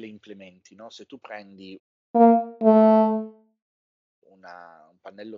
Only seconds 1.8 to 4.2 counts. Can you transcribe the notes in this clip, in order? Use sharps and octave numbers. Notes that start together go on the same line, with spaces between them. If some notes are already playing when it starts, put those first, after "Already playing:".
A#3
A3